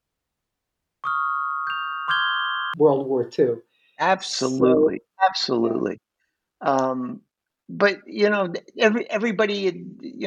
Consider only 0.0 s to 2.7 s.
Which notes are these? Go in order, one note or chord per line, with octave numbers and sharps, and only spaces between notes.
C#6 D#6 F6
G6 F7
C6 D6 F6 G6 G#6 G7